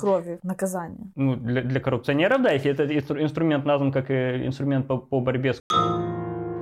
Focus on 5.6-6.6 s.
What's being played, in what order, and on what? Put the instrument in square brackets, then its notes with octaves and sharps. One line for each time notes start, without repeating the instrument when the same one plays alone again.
[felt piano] E2 A2 F3 [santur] F4 A#4 [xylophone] D#6 E6